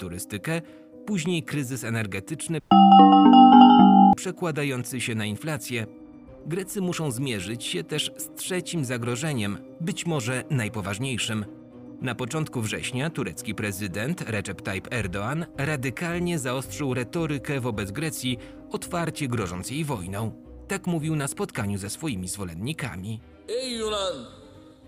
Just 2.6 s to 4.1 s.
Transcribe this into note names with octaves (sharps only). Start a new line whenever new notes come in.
G3 G5
G5
D4
G5
B3
G5
B3 G#5
G5
G#5
G3